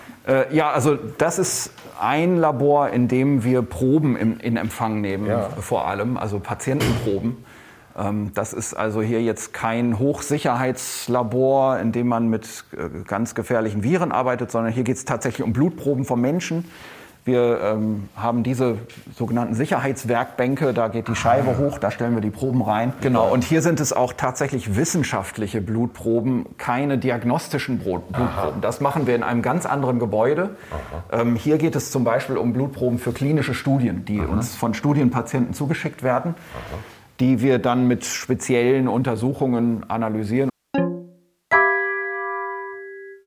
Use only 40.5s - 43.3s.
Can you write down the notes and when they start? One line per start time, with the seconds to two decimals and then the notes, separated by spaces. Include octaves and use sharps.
40.74 F3 C#4
41.51 G4 E5 F5 B5 D6 G#6 B6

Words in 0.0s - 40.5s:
Äh, ja, also das ist ein Labor, in dem wir Proben im, in Empfang nehmen, Ja. vor allem, also Patientenproben. Ähm, das ist also hier jetzt kein Hochsicherheitslabor, in dem man mit äh, ganz gefährlichen Viren arbeitet, sondern hier geht es tatsächlich um Blutproben von Menschen. Wir ähm, haben diese sogenannten Sicherheitswerkbänke, da geht die Scheibe hoch, da stellen wir die Proben rein. Genau, und hier sind es auch tatsächlich wissenschaftliche Blutproben, keine diagnostischen Blutproben. Das machen wir in einem ganz anderen Gebäude. Ähm, hier geht es zum Beispiel um Blutproben für klinische Studien, die uns von Studienpatienten zugeschickt werden die wir dann mit speziellen Untersuchungen analysieren.